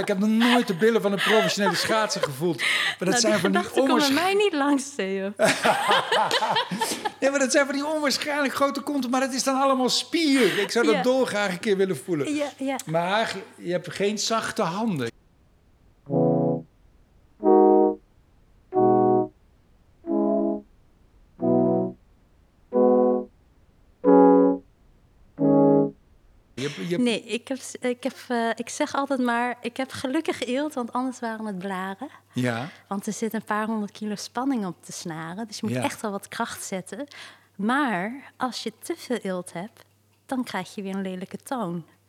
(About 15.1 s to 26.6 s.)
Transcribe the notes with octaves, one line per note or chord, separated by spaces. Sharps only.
C#3 E3 B3
G#3 D#4 F#4 A#4
B2 G#3 D#4 F#4
G#3 C#4 E4
B2 F#3 B3 E4
G#3 B3 F#4 B4
F#3 C#4 G#4 B4
D#3 G#3 C#4 G#4